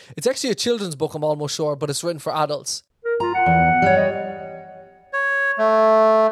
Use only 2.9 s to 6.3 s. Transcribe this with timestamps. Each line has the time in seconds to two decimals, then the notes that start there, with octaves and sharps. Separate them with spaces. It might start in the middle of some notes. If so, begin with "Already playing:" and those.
3.05 A#4
3.20 F4 A#5
3.34 F#5
3.46 E2
3.82 G3 C#5
3.97 D#5
5.13 C#5
5.58 A3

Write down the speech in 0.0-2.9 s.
It's actually a children's book, I'm almost sure, but it's written for adults.